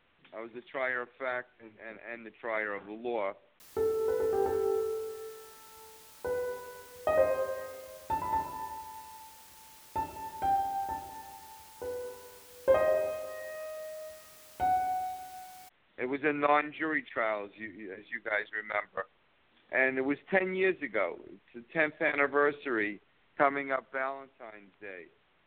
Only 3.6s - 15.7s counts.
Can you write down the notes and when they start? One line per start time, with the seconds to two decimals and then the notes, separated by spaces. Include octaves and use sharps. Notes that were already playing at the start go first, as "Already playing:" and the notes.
3.77 A4
4.08 B4
4.20 A4
4.33 G4
4.46 A4
6.25 B4
7.07 D#5
7.17 C5
8.10 A5
8.22 B5
8.33 A5
9.96 A5
10.42 G5
10.89 A5
11.82 B4
12.68 C5
12.74 D#5
14.60 F#5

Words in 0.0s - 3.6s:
I was the trier of fact and, and, and the trier of the law.